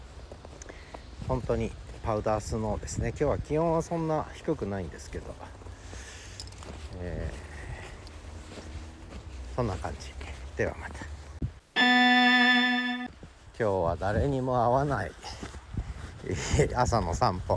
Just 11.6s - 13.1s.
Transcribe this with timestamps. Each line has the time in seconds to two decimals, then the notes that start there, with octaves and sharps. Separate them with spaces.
11.76 B3 A6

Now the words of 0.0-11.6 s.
本当にパウダースノーですね。今日は気温はそんな低くないんですけど。えー、そんな感じ。ではまた。